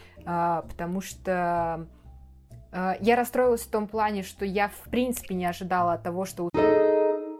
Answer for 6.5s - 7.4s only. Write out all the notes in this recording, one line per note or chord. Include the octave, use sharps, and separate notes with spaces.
D#4 G#4 A4 D#5